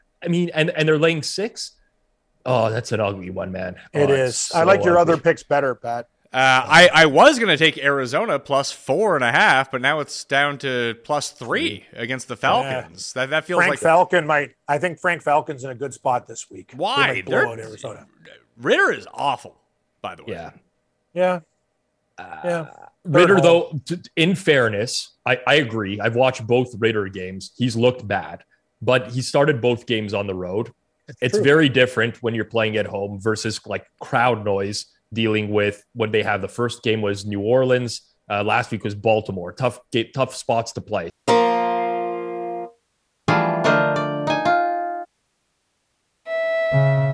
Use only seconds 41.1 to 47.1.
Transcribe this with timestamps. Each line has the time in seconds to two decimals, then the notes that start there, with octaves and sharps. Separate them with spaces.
41.28 F3 A#3 F4
43.28 E3 F3 G3 A3 F4 G#4
43.64 D3 A3 D4 A#4 C5 D#5
43.96 D5
44.27 D#4 G#5
44.45 F4
46.27 E5
46.72 C#3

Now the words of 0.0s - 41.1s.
I mean, and and they're laying six. Oh, that's an ugly one, man. Oh, is. it's I like your ugly. other picks better, Pat. Uh, I, I was going to take Arizona plus four and a half, but now it's down to plus three against the Falcons. That that feels Frank like Falcon might. I think Frank Falcon's in a good spot this week. They Why? might blow They're- out Arizona. Ridder is awful. By the way, Yeah. Yeah. yeah. Ridder, though, t- in fairness, I, I agree. I've watched both Ridder games. He's looked bad, but he started both games on the road. It's true. very different when you're playing at home versus like crowd noise dealing with what they have the first game was New Orleans. Uh, last week was Baltimore. Tough, tough spots to play.